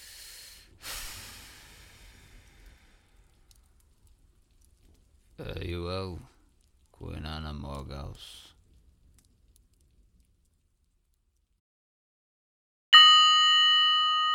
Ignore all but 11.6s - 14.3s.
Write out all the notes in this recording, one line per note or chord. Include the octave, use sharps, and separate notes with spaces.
D#6 A#6 F#7